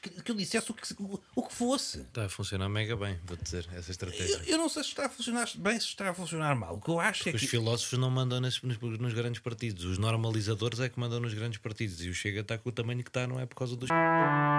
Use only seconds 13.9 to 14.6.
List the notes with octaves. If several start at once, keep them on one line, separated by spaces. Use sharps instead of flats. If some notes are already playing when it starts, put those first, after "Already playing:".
Already playing: E3 E4
D3 D4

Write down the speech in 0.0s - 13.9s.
que eu dissesse o que, o, que fosse. Está a funcionar mega bem, vou dizer, essa estratégia. Eu, eu não sei se está a funcionar bem, se está a funcionar mal. O que eu acho é Os que. filósofos não mandam nas- nos, nos grandes partidos, os normalizadores é que mandam nos grandes partidos e o Chega está com o tamanho que está, não é por causa dos